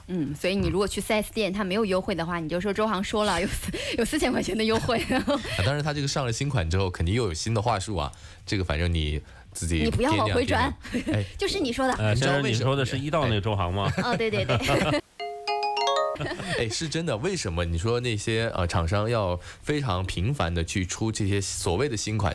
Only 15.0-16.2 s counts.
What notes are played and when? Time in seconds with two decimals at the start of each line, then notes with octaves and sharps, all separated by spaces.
15.20 G#4 F5
15.47 G#4 F5 G#5
15.63 G#5
15.77 G#4 F5 A#5
15.87 C#5 C#6
15.96 D#5 D#6